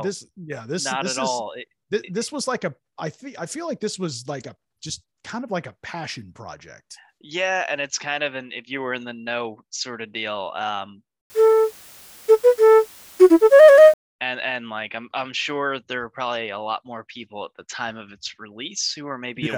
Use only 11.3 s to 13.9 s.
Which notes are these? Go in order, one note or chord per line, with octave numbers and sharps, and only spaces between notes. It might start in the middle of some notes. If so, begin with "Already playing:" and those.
A4
A4
B4
A4
F#4
E4
A4
C#5
D#5
C#5
D#5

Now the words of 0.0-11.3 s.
this yeah this Not this at is- all. It- Th- this was like a I think I feel like this was like a just kind of like a passion project. yeah, and it's kind of an if you were in the know sort of deal. Um